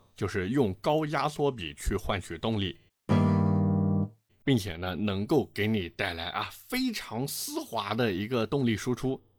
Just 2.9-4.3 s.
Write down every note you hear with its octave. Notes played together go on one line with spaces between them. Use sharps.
G2 D#3 G3 A#3 E5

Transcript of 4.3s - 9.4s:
并且呢，能够给你带来啊非常丝滑的一个动力输出，